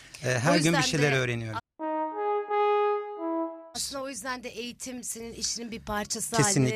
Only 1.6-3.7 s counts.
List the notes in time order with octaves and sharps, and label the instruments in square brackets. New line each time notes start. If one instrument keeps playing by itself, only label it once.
[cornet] D#4
G#4
G#4
E4